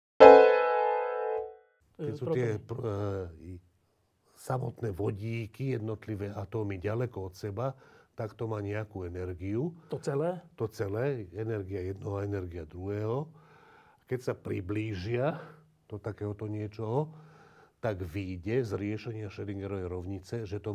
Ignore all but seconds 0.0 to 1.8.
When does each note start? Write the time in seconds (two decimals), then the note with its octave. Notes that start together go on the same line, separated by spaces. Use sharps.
0.20 A4 B4 C5 D#5 F#5 G#5